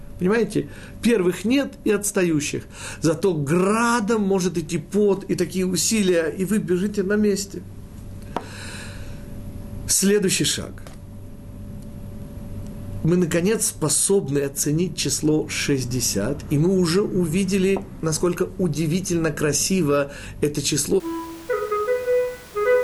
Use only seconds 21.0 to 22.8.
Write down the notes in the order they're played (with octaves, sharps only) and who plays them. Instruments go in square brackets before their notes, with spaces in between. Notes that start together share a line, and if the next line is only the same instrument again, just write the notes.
[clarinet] E4
B4
G#4
G#4
B4
B4
G#4
B4